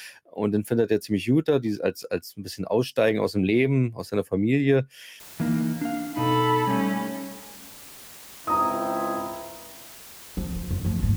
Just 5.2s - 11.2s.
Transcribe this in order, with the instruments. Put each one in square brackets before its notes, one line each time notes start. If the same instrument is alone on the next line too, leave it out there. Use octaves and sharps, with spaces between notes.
[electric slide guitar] E3 A#3 D#4
D4 F5
[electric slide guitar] B2 D#4 [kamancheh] A4 B5
[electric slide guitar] G3 A3 [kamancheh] C#4
[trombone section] C#2 C4 E4 [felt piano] A#5 D#6
[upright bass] F3
F4
F#2
F3 A3
G1 G#2